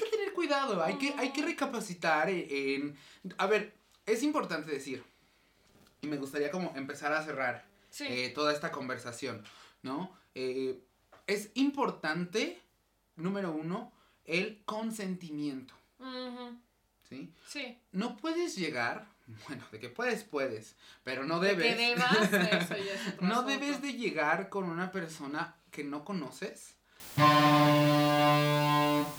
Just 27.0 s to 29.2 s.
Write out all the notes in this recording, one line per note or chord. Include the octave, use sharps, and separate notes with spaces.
D3 C6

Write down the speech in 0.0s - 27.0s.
tener cuidado, hay que, hay que recapacitar en... A ver, es importante decir, y me gustaría como empezar a cerrar eh, toda esta conversación, ¿no? Eh, es importante, número uno, el consentimiento. ¿Sí? Sí. No puedes llegar, bueno, de que puedes, puedes, pero no debes. De que debas, eso ya es otro No debes de llegar con una persona que no conoces